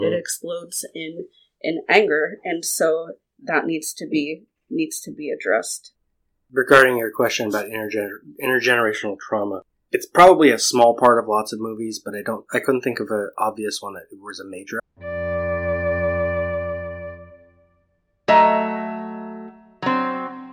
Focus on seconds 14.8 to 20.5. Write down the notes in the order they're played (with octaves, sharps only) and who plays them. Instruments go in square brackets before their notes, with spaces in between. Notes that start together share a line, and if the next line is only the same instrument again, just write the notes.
[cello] F2 D5
[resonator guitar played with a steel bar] F#3 A3 D#5 E5 A#5
F#3 C4